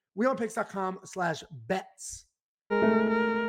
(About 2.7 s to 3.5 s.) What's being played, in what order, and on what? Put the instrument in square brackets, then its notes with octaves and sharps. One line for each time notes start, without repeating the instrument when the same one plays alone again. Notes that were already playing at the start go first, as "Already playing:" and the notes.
Already playing: [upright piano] G#3 [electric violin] A#4
[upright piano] A3
[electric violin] A#4